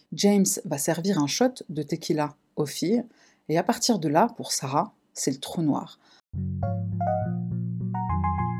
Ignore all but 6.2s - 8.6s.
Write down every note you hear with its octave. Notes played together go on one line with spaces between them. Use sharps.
F#2 C#3 F#3
G#2 F3 C#5 F5
G#2 F3
F5
D#5 F#5
A#2 F3
A#2 F3
A#2 F#3
F#5 A#5
F2 D#3 F#3 G#5 C6
G#5 C6
A#2 F3 G#5 C6